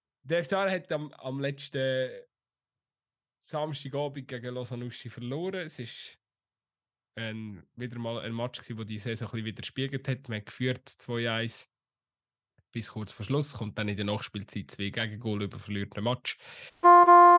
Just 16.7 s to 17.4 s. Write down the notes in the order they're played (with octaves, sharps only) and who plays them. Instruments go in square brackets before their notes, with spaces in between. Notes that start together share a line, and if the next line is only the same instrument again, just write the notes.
[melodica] F4
F4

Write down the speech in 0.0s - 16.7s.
der FCA hat am, am letzten Samstagabend gegen Lausanne verloren. Es ist ein, wieder mal ein Match, gewesen, wo die Saison ein bisschen widerspiegelt hat. Man hat geführt 2-1 bis kurz vor Schluss, kommt dann in der Nachspielzeit zwei Gegengol über verliert ein Match,